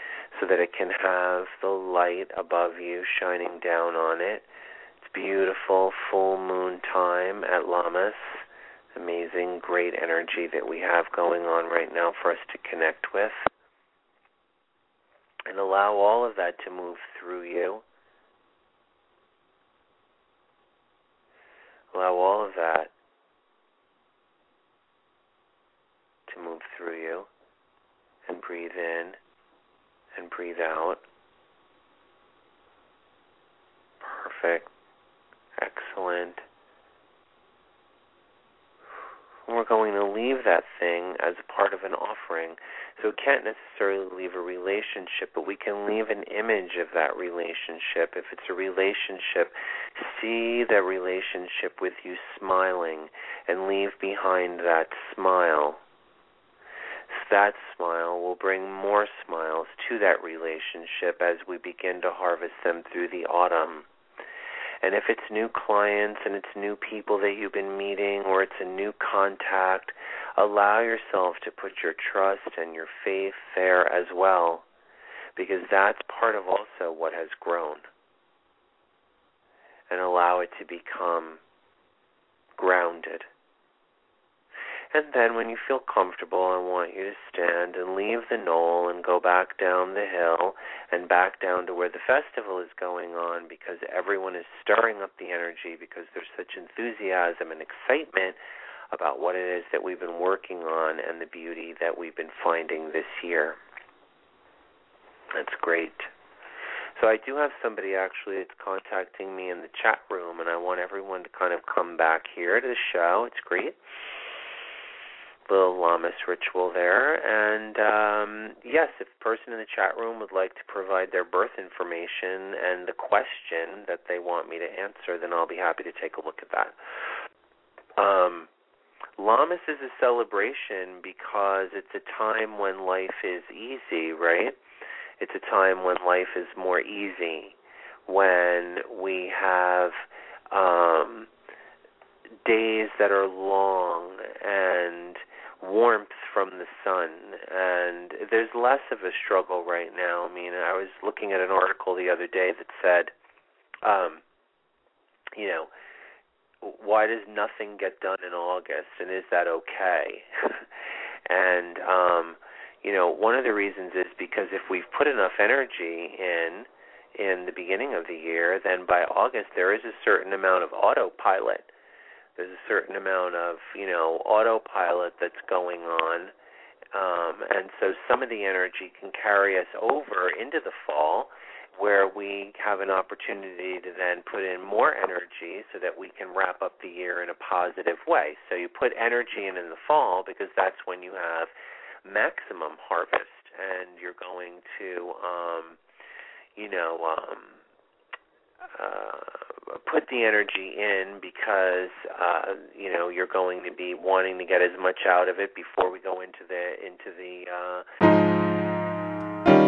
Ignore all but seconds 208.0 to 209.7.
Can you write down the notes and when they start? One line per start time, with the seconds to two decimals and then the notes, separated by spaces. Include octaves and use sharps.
208.01 G#2 F3 G#3 D#4
209.46 D#3 G3 C#4 F4